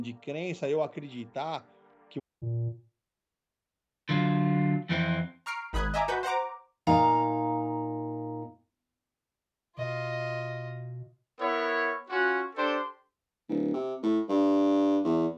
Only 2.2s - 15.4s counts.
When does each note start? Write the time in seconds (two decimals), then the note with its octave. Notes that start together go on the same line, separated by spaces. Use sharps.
2.42 A#2
4.09 D3 F#3 F4
4.89 F2 E3 C4
5.46 A#5 C#6 F6 C7 D7
5.73 G#1 B5 D#6 F#6 G#6
5.94 D#5 E5 G#5 A#5 D6
6.08 F#4 B4 G6
6.23 C5 F#5 A#5 D6
6.87 A#2 D#4 F5 A#5
9.77 B2 F4 D#5
11.40 B3 E4 A#4 C#5
12.09 C#4 F4 F#4
12.56 D4 G4 A4 C5 C6
13.49 D1
13.74 C3
14.03 A2
14.29 G2
15.04 E2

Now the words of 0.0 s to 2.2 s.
de crença, eu acreditar que